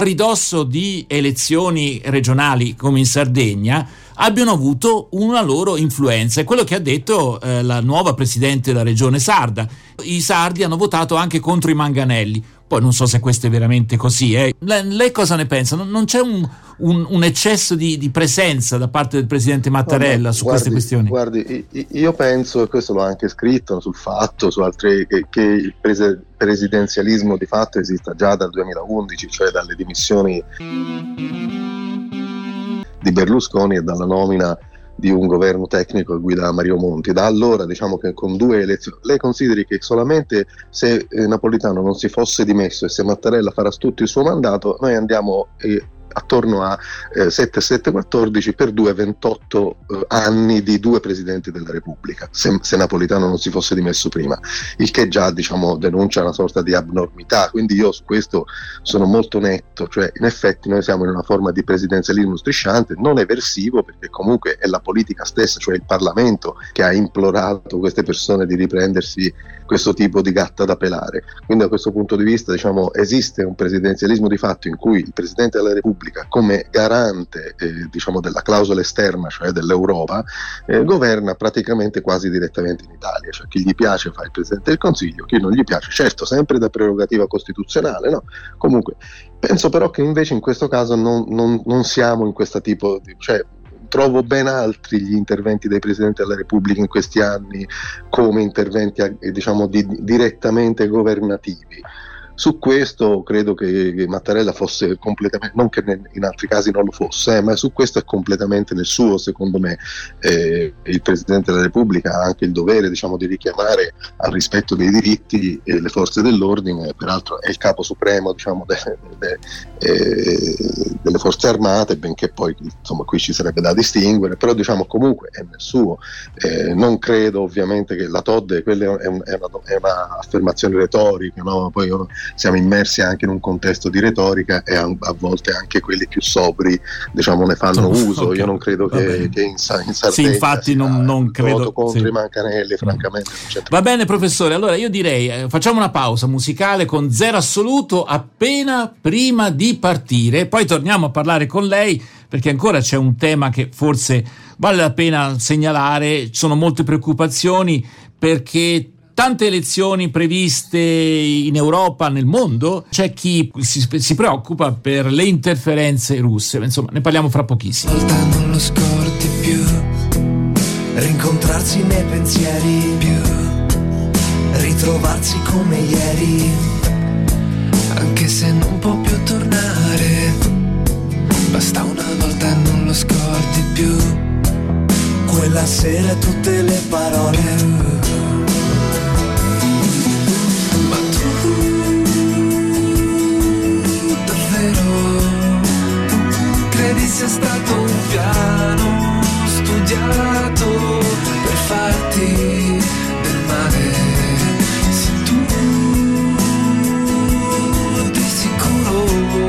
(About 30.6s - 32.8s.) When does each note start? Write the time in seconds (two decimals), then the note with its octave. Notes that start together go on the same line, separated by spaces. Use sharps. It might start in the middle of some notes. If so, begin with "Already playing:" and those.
Already playing: E3
30.70 C4
30.86 B3
31.02 B3
31.18 D#3 C4
31.29 F3 B3
31.39 A#3
31.49 G3 B3
32.12 G3 C4
32.28 B3
32.44 B3
32.54 B3
32.65 A#3